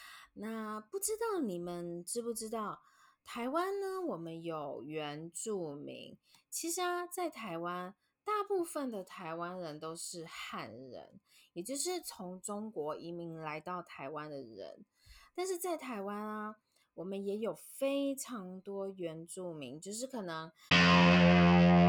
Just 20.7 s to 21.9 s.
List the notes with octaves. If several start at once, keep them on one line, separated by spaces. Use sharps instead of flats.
F2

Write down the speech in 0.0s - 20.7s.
那不知道你们知不知道，台湾呢，我们有原住民。其实啊，在台湾。大部分的台湾人都是汉人，也就是从中国移民来到台湾的人。但是在台湾啊，我们也有非常多原住民，就是可能